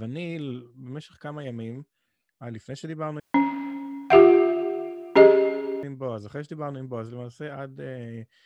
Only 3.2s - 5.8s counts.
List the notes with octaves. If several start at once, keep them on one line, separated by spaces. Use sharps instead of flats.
C#4
F4 G4 E5 F#5
C#4 G4 G#4 D#5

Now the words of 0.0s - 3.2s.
אני במשך כמה ימים, אה, לפני שדיברנו